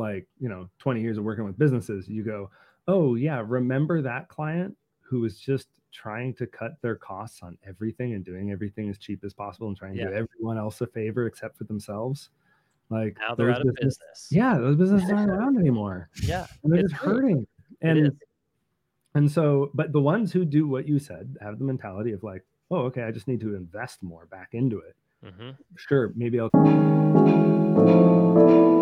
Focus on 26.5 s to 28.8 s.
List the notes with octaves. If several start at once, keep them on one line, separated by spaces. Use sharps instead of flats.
D#3 G#3 C#4
E3 G#3 C#4 F#4
A2 F3 A3 C4 D#4
B3 E4 A4 D5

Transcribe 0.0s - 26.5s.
like, you know, 20 years of working with businesses, you go, oh, yeah, remember that client who was just trying to cut their costs on everything and doing everything as cheap as possible and trying to Yeah. do everyone else a favor except for themselves? Like, Now they're out of business- business. Yeah, those businesses aren't around anymore. Yeah. And they're It's just hurting. And and so, but the ones who do what you said have the mentality of like, oh, okay, I just need to invest more back into it. hmm Sure, maybe I'll